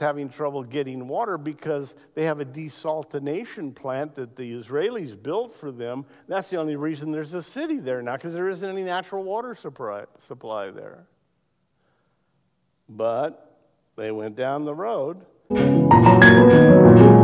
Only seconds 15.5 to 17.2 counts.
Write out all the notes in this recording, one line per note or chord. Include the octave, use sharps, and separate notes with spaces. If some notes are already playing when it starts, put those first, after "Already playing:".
Already playing: G#3 B3
C#3
E3
A#2 A#5
F#3 A#5
A#3 G#6
B3
D#3
F#3
A#2
G#3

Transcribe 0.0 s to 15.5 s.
having trouble getting water because they have a desalination plant that the Israelis built for them. That's the only reason there's a city there now, because there isn't any natural water supply, supply there. But they went down the road